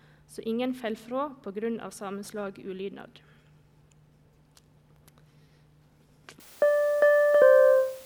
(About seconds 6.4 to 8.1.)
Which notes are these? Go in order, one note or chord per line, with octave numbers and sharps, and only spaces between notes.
D5
D5
D5
C5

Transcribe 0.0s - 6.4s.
så ingen faller fra pga. sammenslag ulydnad.